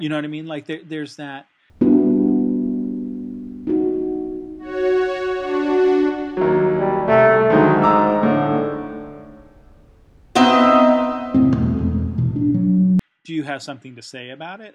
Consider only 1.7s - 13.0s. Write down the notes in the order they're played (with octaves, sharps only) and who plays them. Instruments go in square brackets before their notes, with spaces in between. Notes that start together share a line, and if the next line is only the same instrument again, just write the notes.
[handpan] G3 B3 D4 E4 F#4
D#4 F#4
[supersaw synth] F#4 C#5
D4 F#4
[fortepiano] D#2 F#3
[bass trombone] G3
[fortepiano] C2 [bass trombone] A3
[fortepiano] D2 D#3 F#3 [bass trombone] G#2
[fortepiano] A#5 D6 E6
[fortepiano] A2 [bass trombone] D3
[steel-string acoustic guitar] B3 C4 D#4 D#5 E5
[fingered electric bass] D#1 C2 A2 C4
E2 B2 A3
E2 G#2
A1 B2
D4
F#3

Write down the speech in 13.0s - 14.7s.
Do you have something to say about it?